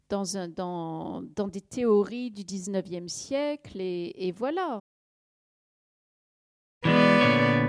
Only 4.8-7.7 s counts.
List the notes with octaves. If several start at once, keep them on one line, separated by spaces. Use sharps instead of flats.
E3 G3 G#3 B3 D5
A#2 D3 C#5